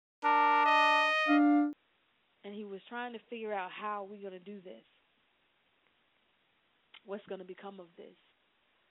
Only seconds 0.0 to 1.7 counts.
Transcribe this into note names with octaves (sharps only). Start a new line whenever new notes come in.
D4 A#4
D#5
D4 F5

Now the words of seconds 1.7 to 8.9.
and he was trying to figure out how we're going to do this? What's going to become of this?